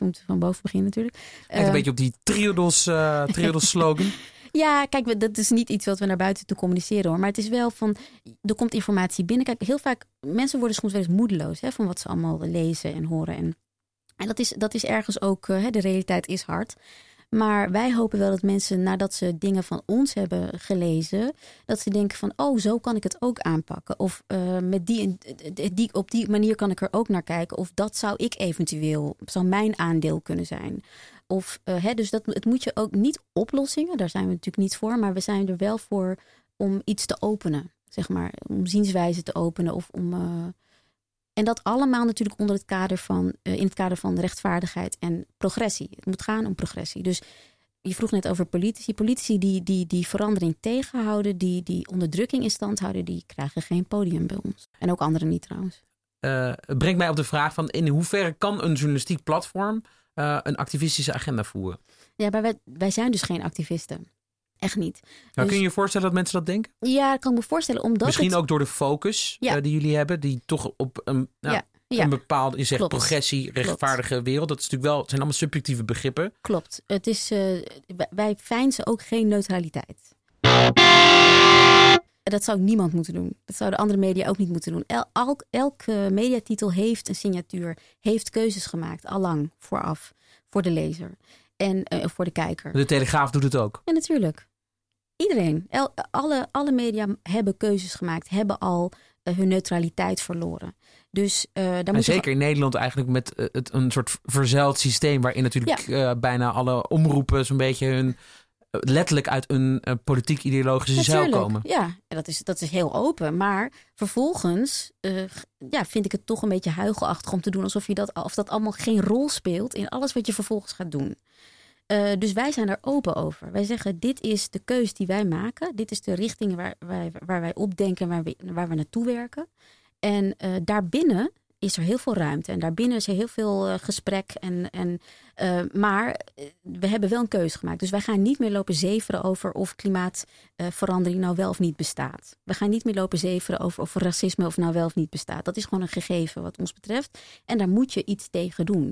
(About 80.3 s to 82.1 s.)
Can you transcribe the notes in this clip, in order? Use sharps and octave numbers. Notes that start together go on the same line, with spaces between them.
B1
F4 G4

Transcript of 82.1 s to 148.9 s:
Dat zou niemand moeten doen. Dat zouden andere media ook niet moeten doen. El, elk, elke mediatitel heeft een signatuur, heeft keuzes gemaakt, allang vooraf, voor de lezer en uh, voor de kijker. De Telegraaf doet het ook. Ja, natuurlijk. Iedereen. El, alle, alle media hebben keuzes gemaakt, hebben al uh, hun neutraliteit verloren. Dus uh, daar moet zeker in Nederland eigenlijk met het, een soort verzuild systeem waarin natuurlijk ja. bijna alle omroepen zo'n beetje hun letterlijk uit een uh, politiek ideologische cel komen. Ja, dat is, dat is heel open. Maar vervolgens uh, ja, vind ik het toch een beetje huigelachtig om te doen alsof je dat, of dat allemaal geen rol speelt in alles wat je vervolgens gaat doen. Uh, dus wij zijn er open over. Wij zeggen: dit is de keus die wij maken. Dit is de richting waar, waar, waar wij op denken, waar we, waar we naartoe werken. En daarbinnen is er heel veel ruimte. En daarbinnen is er heel veel uh, gesprek. En, en, uh, maar eh, we hebben wel een keuze gemaakt. Dus wij gaan niet meer lopen zeveren over of klimaatverandering nou wel of niet bestaat. We gaan niet meer lopen zeveren over of racisme of nou wel of niet bestaat. Dat is gewoon een gegeven wat ons betreft. En daar moet je iets tegen doen.